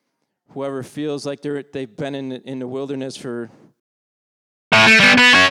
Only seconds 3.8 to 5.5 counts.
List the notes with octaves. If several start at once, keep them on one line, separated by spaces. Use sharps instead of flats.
A2
A3
G3 B3
B3
C#4 F#4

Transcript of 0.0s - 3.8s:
Whoever feels like they're they've been in in the wilderness for